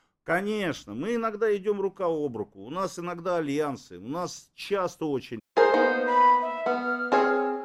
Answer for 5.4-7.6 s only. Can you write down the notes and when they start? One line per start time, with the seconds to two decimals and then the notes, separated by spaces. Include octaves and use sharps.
5.57 G#4 A#4 C5
5.74 A#3 B3 D#4
6.07 B5
6.42 E5
6.66 B3 F6
7.12 C4 G#4 C#5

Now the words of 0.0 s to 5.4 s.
Конечно, мы иногда идем рука об руку, у нас иногда альянсы, у нас часто очень